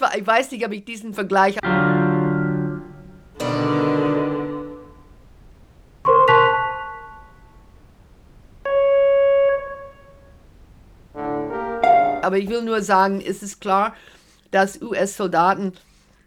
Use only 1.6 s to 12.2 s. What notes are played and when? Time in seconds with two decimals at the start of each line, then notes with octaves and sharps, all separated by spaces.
1.63 D3 F#3 F4 G4
3.40 B2 D3 D#3 G3 B3 D5
6.05 A#4 C5 C6 C#6
6.28 A5 C#6 F#6 B6 F7
8.65 C#5
11.15 A2 D3
11.49 A#3 G4 A#4
11.84 G2 C#3 F5